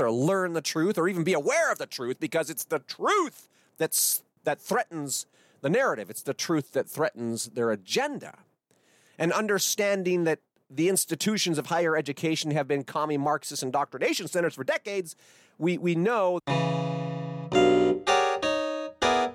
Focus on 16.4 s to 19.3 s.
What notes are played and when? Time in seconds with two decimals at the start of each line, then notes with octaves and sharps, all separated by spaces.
16.48 C#3 E3
17.52 B1 G2 F5
18.07 G4 G#4 A#4 C#5 D5 F#5
18.43 D#4 C#5
19.02 B3 E4 G#4 A#4 D5 F#5